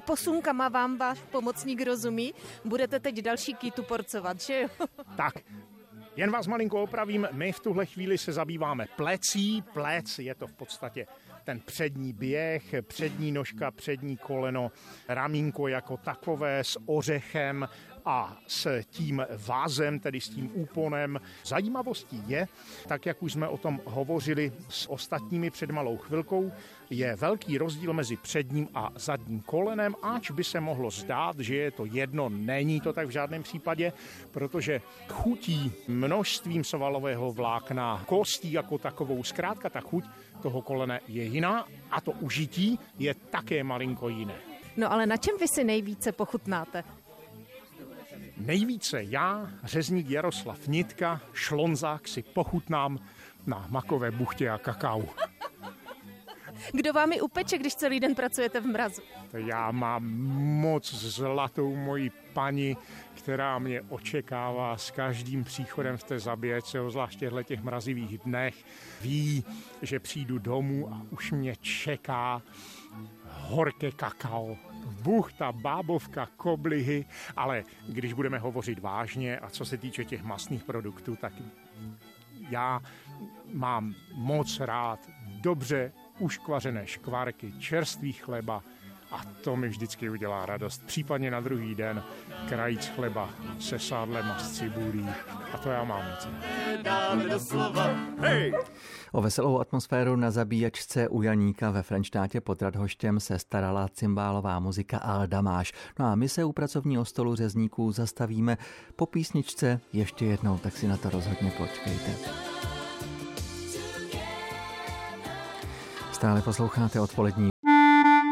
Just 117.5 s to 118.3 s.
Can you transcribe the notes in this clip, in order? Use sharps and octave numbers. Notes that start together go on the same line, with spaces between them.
D4
D4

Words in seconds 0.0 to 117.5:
posunkama vám váš pomocník rozumí. Budete teď další kýtu porcovat, že jo? Tak, jen vás malinko opravím, my v tuhle chvíli se zabýváme plecí. Plec je to v podstatě ten přední běh, přední nožka, přední koleno, ramínko jako takové s ořechem a s tím vázem, tedy s tím úponem. Zajímavostí je, tak jak už jsme o tom hovořili s ostatními před malou chvilkou, je velký rozdíl mezi předním a zadním kolenem, ač by se mohlo zdát, že je to jedno, není to tak v žádném případě, protože chutí množstvím svalového vlákna, kostí jako takovou, zkrátka ta chuť toho kolene je jiná a to užití je také malinko jiné. No ale na čem vy si nejvíce pochutnáte? Nejvíce já, řezník Jaroslav Nitka, šlonzák si pochutnám na makové buchtě a kakao. Kdo vám ji upeče, když celý den pracujete v mrazu? Já mám moc zlatou moji paní, která mě očekává s každým příchodem v té zabíjece, zvláště v těch mrazivých dnech. Ví, že přijdu domů a už mě čeká horké kakao, buchta, bábovka, koblihy, ale když budeme hovořit vážně a co se týče těch masných produktů, tak já mám moc rád dobře uškvařené škvárky, čerstvý chleba A to mi vždycky udělá radost. Případně na druhý den krajíc chleba se sádlem a s cibulí. A to já mám moc. Hej! O veselou atmosféru na zabíjačce u Janíka ve Frenštátě pod Radhoštěm se starala cymbálová muzika Alda Máš. No a my se u pracovního stolu řezníků zastavíme po písničce ještě jednou, tak si na to rozhodně počkejte. Stále posloucháte odpolední